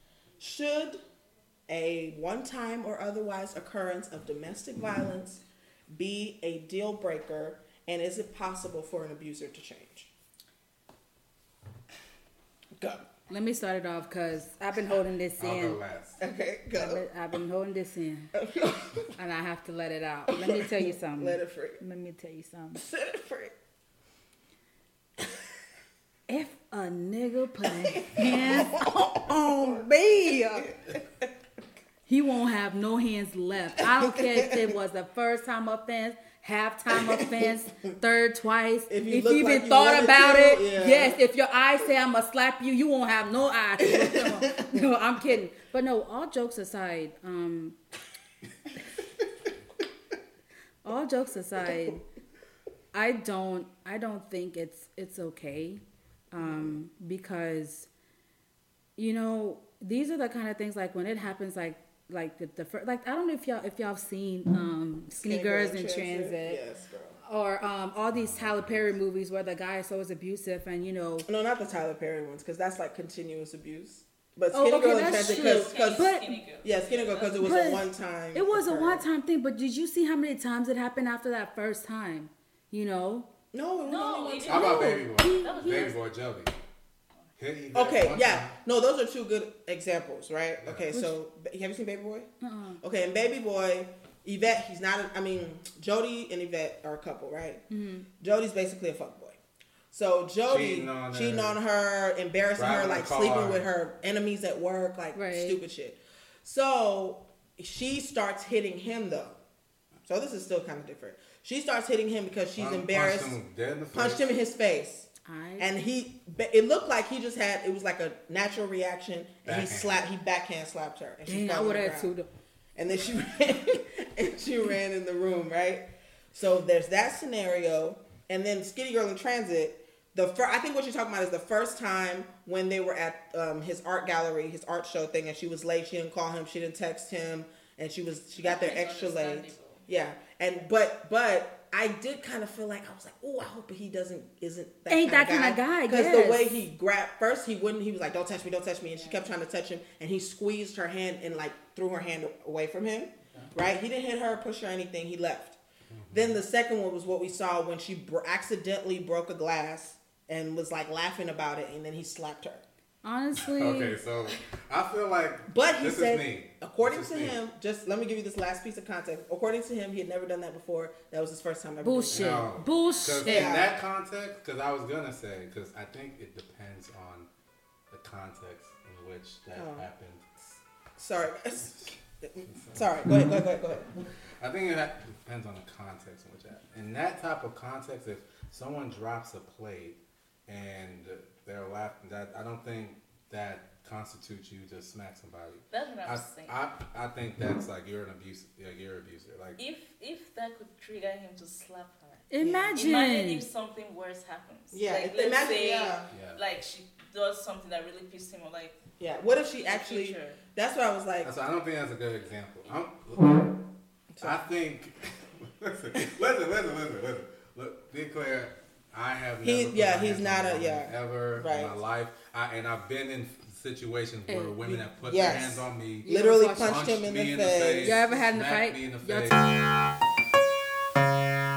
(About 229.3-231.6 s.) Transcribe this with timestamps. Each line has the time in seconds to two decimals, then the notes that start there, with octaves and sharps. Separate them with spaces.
229.31 D2
230.01 A#5
230.18 D7
230.34 C#5
230.95 C#3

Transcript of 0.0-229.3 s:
Should a one-time or otherwise occurrence of domestic mm-hmm. violence be a deal breaker and is it possible for an abuser to change go Let me start it off because I've been holding this I'll in. last. Okay, I've go. been, I've been holding this in, and I have to let it out. Let me tell you something. Let it free. Let me tell you something. Set it free. If a nigga put hands on me, he won't have no hands left. I don't care if it was the first time offense, half time offense, third twice. If you you, even like thought wanted about to, it, yeah. yes. If your eyes say I'm gonna slap you, you won't have no eyes. no, I'm kidding. But no, all jokes aside, um, all jokes aside, I don't I don't think it's it's okay um, because you know these are the kind of things like when it happens like like the, the fir- like I don't know if y'all if y'all have seen um, Skinny, Girls in Transit, Yes, girl. or um, all these Tyler Perry movies where the guy is always abusive and you know No, not the Tyler Perry ones, because that's like continuous abuse. But Oh, Skinny okay, Girl in that's Transit, true. because But- Skinny girl. yeah, Skinny Girl, because it was a one time. it was a one time thing. But did you see how many times it happened after that first time? You know, No, it was No, only one it time. How about Baby Boy? he- That was- Baby Boy Jelly. Hit Yvette Okay, yeah. No, those are two good examples, right? Yeah. Okay, so have you seen Baby Boy? uh-uh. Okay, and Baby Boy, Yvette, he's not. A, I mean, Jody and Yvette are a couple, right? Mm-hmm. Jody's basically a fuckboy. So Jody Cheating on her. cheating on her, embarrassing her, like sleeping with her enemies at work, like Right. stupid shit. So she starts hitting him though. So this is still kind of different. She starts hitting him because she's Punched embarrassed. him dead in the face. Punched him in his face. I And he, it looked like he just had, it was like a natural reaction, and he slapped, he backhand slapped her, and she dang, I fell on would the have ground. too. And then she ran, and she ran in the room, right? So there's that scenario, and then Skinny Girl in Transit. The fir- I think what you're talking about is the first time when they were at um, his art gallery, his art show thing, and she was late. She didn't call him. She didn't text him, and she was she got there extra late. Yeah, and but but I did kind of feel like I was like, oh, I hope he doesn't isn't that Ain't kind that kinda guy, because yes. the way he grabbed first he wouldn't he was like don't touch me don't touch me and she kept trying to touch him and he squeezed her hand and like threw her hand away from him right? He didn't hit her push her anything he left. Mm-hmm. Then the second one was what we saw when she bro- accidentally broke a glass and was like laughing about it and then he slapped her Honestly, Okay, so I feel like but he this said is me. according This to is me. him just let me give you this last piece of context according to him he had never done that before that was his first time ever doing bullshit. No. Bullshit. in that context, because I was gonna say, because I think it depends on the context in which that Oh. happened. sorry guys. sorry go ahead go ahead go ahead, go ahead. I think it depends on the context in which that. In that type of context, if someone drops a plate and they're laughing, that I don't think that constitutes you to smack somebody. That's what I I, saying. I, I think that's like you're an abuse, like you're an abuser. Like if if that could trigger him to slap her, Imagine. imagine if something worse happens. yeah like, let's imagine say, yeah yeah, like she does something that really pissed him off, like yeah what if she actually future. that's what i was like That's, I don't think that's a good example. I'm, I think. listen, listen, listen, listen, listen. Look, be clear. I have never. He- put yeah, he's not a a- yeah. ever Right. in my life. I, and I've been in situations where Hey, women have put yes. their hands on me, literally punched punched him in me the in the face. face. Y'all ever had in a fight? me in the Y'all face.